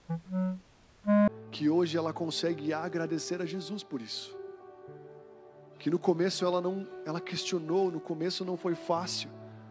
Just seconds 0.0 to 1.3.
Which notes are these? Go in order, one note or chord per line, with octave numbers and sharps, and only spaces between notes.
E3
F#3
G#3